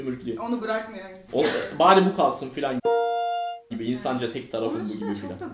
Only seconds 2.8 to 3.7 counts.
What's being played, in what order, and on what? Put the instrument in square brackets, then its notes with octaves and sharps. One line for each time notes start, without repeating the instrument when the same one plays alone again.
[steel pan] A#4 [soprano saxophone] F5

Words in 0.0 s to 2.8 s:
mürklü. Onu bırakmıyor insan. O, bari bu kalsın filan